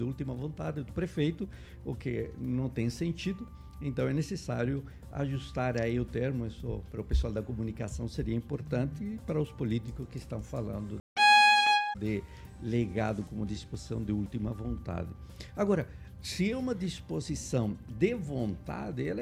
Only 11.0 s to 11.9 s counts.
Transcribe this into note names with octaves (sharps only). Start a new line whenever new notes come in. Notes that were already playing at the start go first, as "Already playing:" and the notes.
G#5